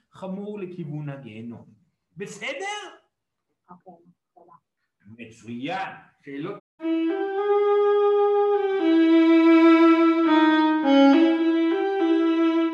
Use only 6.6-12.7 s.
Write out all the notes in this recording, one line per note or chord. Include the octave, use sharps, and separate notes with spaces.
E4
G4
G#4
G4
E4
D#4
C#4
E4
E4
G4
E4